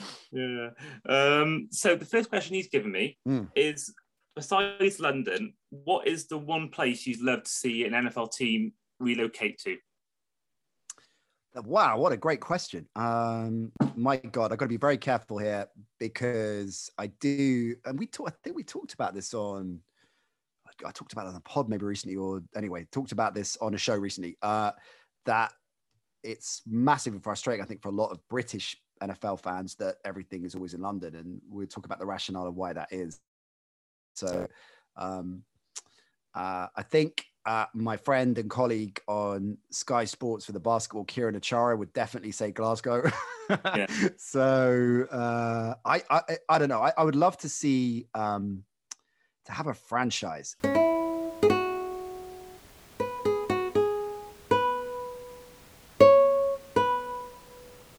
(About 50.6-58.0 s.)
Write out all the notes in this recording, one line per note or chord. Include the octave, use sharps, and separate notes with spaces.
C#4
E4
G#4
F#4
B4
G#4
F#4
G#4
B4
C#5
B4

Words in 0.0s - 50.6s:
yeah. yeah. Um, so the first question he's given me mm. is: besides London, what is the one place you'd love to see an NFL team relocate to? Wow, what a great question. Um, my God, I've got to be very careful here because I do, and we talked. I think we talked about this on. I talked about it on a pod maybe recently, or anyway, talked about this on a show recently. Uh, that it's massively frustrating, I think, for a lot of British NFL fans that everything is always in London, and we'll talk about the rationale of why that is. So, um, uh, I think uh, my friend and colleague on Sky Sports for the basketball, Kieron Achara, would definitely say Glasgow. yeah. So uh, I, I, I don't know. I, I would love to see um, to have a franchise.